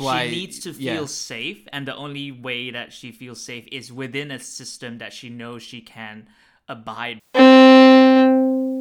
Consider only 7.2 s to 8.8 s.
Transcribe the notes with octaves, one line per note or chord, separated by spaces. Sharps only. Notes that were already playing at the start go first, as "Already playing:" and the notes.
C4